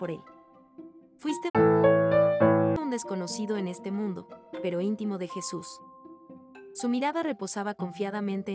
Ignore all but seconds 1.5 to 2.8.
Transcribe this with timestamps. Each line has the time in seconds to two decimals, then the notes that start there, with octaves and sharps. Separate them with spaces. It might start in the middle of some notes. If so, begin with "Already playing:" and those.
1.55 A2 E3 A4
1.84 C#5
2.11 D5
2.40 A2 E3 C#5